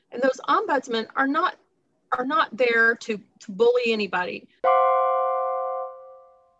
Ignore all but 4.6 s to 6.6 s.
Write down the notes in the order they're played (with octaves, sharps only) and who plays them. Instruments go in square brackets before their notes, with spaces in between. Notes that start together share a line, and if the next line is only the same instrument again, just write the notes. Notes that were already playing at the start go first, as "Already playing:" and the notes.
[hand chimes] C5 F5 F#5 C6 D6